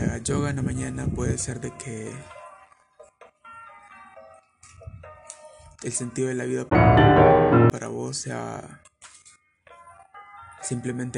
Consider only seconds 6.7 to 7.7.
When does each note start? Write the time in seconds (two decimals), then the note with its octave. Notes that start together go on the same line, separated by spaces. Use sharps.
6.71 D1 A#1 G#2 E4 C#7
6.97 G#2 D3 G4 A6 F#7
7.16 E1 D#3 C#5 G5
7.51 F#2 A#2 E6